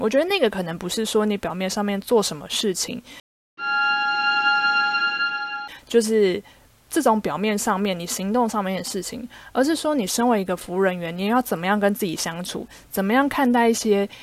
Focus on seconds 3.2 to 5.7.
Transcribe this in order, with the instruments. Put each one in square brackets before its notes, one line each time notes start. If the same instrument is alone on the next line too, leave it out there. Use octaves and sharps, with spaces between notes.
[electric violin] G#5 F6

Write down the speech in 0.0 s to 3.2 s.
我觉得那个可能不是说你表面上面做什么事情，